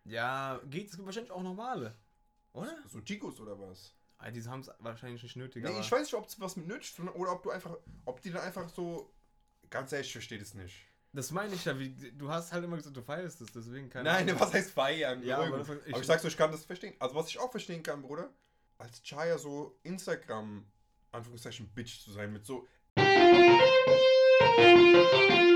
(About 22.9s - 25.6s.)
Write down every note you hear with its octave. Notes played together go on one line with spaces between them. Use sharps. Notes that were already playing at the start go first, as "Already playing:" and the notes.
G4
F4
F4
A#4
C5
C5
A#4
F4
F4
C5
G4
F4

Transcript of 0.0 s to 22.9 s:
Ja, geht es gibt wahrscheinlich auch normale. Oder? So Chicos oder was? Ah, die haben es wahrscheinlich nicht nötig. Nee, aber ich weiß nicht, ob es was mit nötig ist oder ob du einfach, ob die dann einfach so, ganz ehrlich, ich verstehe das nicht. Das meine ich ja, wie, du hast halt immer gesagt, du feierst es, deswegen keine Nein, Ahnung. was heißt feiern? Ja, aber das- ich- aber ich sag so, ich kann das verstehen. Also was ich auch verstehen kann, Bruder, als Chaya so Instagram, Anführungszeichen, Bitch zu sein, mit so